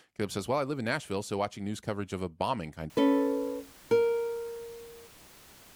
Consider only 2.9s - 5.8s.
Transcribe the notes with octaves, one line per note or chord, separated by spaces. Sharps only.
C#4 A4 B4
A#4